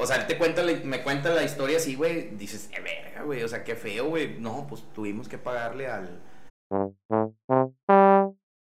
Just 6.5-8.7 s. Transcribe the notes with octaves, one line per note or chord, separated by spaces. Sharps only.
G2
A2
C3
G3